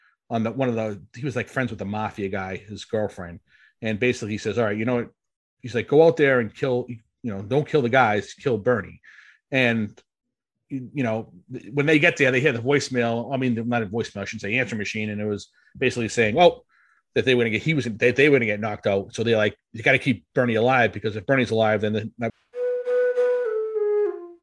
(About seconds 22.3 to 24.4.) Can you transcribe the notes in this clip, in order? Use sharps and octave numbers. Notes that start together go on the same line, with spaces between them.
B4
B4
B4
A4
G#4
F4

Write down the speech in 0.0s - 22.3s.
on the one of the he was like friends with the mafia guy, his girlfriend, and basically he says, all right, you know what? He's like, go out there and kill, you know, don't kill the guys, kill Bernie, and you know when they get there, they hear the voicemail. I mean, not a voicemail, I should say answer machine, and it was basically saying, oh. That they were gonna get, he was, they, they were gonna get knocked out. So they're like, you got to keep Bernie alive because if Bernie's alive, then the,